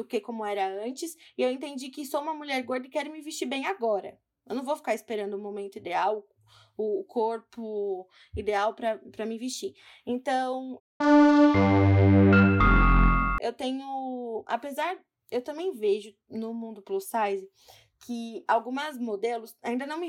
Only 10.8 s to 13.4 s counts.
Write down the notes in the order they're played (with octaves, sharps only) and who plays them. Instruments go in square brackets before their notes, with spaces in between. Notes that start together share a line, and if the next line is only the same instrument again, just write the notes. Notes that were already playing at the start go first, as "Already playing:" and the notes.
[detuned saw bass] D4
[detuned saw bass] G2 [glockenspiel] C7
[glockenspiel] F6 E7
[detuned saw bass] F1 [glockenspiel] C#6 D#6 C7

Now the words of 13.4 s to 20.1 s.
eu tenho, apesar eu também vejo no mundo plus size que algumas modelos ainda não me